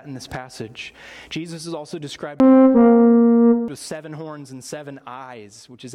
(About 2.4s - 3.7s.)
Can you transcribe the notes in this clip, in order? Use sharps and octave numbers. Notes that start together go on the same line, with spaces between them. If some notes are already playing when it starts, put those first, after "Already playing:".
Already playing: C4
A#3